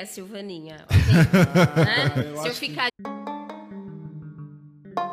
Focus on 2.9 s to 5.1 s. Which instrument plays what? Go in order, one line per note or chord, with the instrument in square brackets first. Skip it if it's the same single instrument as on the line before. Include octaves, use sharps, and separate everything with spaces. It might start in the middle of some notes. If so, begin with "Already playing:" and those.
[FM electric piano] G3
[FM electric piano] G#3 [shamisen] C#4
[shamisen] D4
D#4
[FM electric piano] G3
D#3
D3
D3
D3
G3
F#3
[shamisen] F4